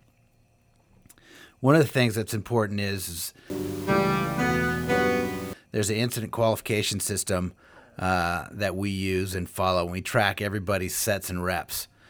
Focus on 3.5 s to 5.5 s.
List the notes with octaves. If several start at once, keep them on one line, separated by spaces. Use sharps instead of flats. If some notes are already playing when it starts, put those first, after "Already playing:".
Already playing: G1 G2 F#3
C#2 C#3 E3 G3 A3
E2 B2 A3 B3
G2 F#3 B3 C#4 G4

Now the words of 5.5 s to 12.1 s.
there's an incident qualification system uh, that we use and follow. And we track everybody's sets and reps.